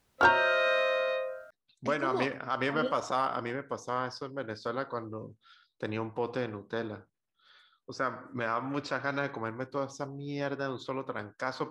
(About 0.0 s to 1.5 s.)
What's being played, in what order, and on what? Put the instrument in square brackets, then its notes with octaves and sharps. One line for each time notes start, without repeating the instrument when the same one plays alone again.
[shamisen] F#4 C#5 A#5 [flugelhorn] C5 [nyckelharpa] D#5 E5 [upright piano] F6 G6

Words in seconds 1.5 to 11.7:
Bueno, a mí, a mí me pasaba, a mí me pasaba eso en Venezuela cuando tenía un pote de Nutella. O sea, me daba muchas ganas de comerme toda esa mierda de un solo trancazo,